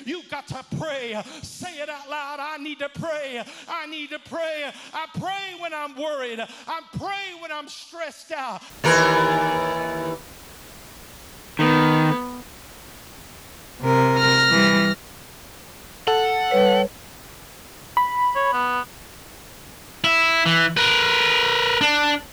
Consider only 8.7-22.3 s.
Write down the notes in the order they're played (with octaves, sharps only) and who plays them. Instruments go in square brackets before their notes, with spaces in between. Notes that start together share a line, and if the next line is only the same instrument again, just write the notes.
[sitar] D#2 E3 A#4
[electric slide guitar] D#3 [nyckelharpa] B3
[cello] C3 A#4
[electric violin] F6 A#6
[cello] E3 G3
[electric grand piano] A4 [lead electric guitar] F#5
[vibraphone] G3 B4 [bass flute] C#5
[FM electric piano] B5
[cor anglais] C#5
B3
[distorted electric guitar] E4
E3
A#4 B4
D4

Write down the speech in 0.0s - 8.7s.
You got to pray. Say it out loud. I need to pray. I need to pray. I pray when I'm worried. I pray when I'm stressed out.